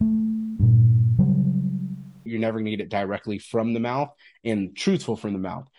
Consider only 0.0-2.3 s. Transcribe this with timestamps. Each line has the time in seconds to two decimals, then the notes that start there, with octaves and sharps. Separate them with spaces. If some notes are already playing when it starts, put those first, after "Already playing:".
0.01 A3
0.59 G2 A#2
1.19 C#3 F#3 G3